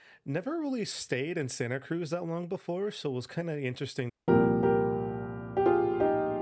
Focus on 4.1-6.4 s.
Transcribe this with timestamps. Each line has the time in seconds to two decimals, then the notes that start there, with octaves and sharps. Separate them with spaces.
4.28 C2 A#2 F3 G4 A#4
4.63 G4 A#4
5.57 G4
5.66 F4 G#4
6.00 D#4 G4